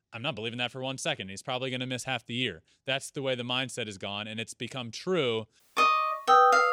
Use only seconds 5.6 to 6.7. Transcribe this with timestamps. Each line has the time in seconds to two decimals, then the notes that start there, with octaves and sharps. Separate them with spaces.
5.77 D#5 C#6 D6
6.27 B4 G5 D#6 E6
6.52 F5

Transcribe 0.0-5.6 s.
I'm not believing that for one second. He's probably going to miss half the year. That's the way the mindset has gone, and it's become true.